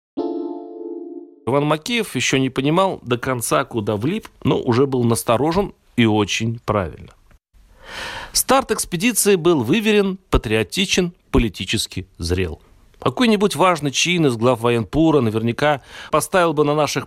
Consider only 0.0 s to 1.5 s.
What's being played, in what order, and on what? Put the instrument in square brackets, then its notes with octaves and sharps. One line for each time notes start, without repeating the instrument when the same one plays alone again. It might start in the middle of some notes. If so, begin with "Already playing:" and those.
[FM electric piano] C#4 D4 E4 F4 G#4 A4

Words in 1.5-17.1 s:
Иван Макеев еще не понимал до конца, куда влип, но уже был насторожен и очень правильно. Старт экспедиции был выверен, патриотичен, политически зрел. Какой-нибудь важный чин из глав военпура наверняка поставил бы на наших